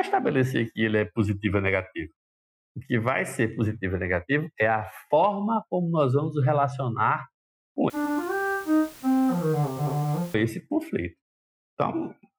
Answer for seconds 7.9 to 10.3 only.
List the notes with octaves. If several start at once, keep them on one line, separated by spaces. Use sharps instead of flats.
D4
D4
F4
G4
D#4
C4
F3
D#3
D3
C3
D3
C3
D3
D3
F3